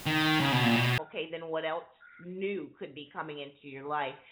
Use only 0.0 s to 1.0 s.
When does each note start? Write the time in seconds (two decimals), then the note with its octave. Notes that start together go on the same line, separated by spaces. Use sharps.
0.06 D#3
0.40 C#3
0.52 B2
0.63 A#2
0.76 B2